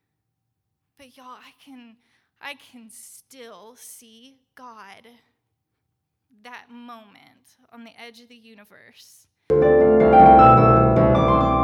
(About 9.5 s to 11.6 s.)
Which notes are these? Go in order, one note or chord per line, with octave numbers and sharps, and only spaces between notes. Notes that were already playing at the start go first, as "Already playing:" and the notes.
Already playing: D2 F4 G4 A4 C5
C4 D5
A3 F5
C2 F5
G5
C2
G5
B2 E6
C2 E6
G3
C2
C2 D6
C6
C4
D6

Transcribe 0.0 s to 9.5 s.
But y'all, I can I can still see God that moment on the edge of the universe,